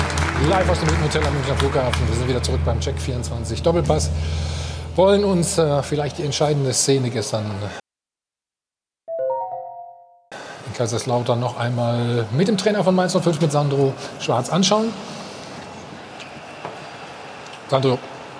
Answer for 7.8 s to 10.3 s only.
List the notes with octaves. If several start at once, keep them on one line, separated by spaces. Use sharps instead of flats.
E5
C5
A#5
F#5
F5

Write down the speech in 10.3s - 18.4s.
in Kaiserslautern noch einmal mit dem Trainer von Mainz 05 mit Sandro Schwarz anschauen. Sandro,